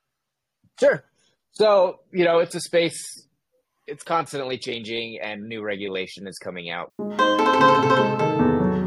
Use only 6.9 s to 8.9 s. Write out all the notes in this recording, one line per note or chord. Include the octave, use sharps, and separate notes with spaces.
G#3
D#4 C5
C4 A4
C5
A4
C#3 C5
A4
C5
C3 A4
C5
G#3 A4
D#3 A4
E2
F#3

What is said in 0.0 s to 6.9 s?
Sure. So you know it's a space it's constantly changing and new regulation is coming out.